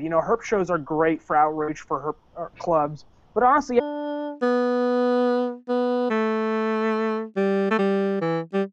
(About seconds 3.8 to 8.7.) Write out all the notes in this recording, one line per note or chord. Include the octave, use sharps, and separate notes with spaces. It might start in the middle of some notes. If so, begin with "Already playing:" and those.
Already playing: D4
B3
B3
A3
G3
A3
G3
E3
G3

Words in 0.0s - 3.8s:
You know, herp shows are great for outreach for herp uh, clubs, but honestly, you